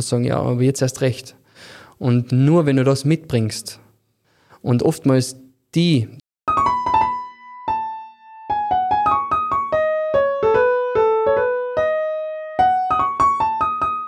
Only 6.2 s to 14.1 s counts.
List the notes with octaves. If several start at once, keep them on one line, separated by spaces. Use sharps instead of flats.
D#6
C#6
B5
B5
A5
B5
A5
G#5
F#5
G#5
D#6
C#6
D#6
C#6
D#5
C#5
A4
B4
A4
C#5
B4
D#5
F#5
D#6
C#6
C#6
A5
D#6
D#6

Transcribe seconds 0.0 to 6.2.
sagen, ja, aber jetzt erst recht. Und nur wenn du das mitbringst und oftmals die,